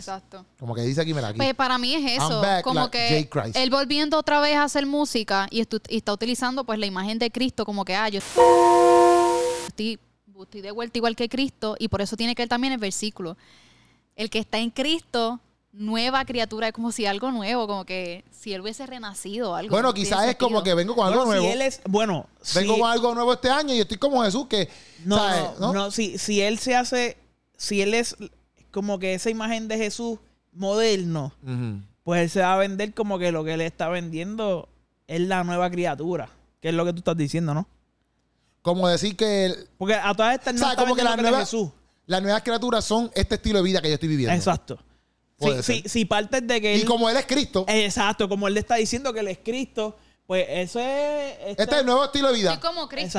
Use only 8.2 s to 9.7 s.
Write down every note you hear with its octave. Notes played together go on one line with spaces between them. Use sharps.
F4 B4 A#5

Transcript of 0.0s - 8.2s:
Exacto. Como que dice aquí, mira aquí. Pues para mí es eso, I'm back como like que él volviendo otra vez a hacer música y, y está utilizando pues la imagen de Cristo como que, ah, yo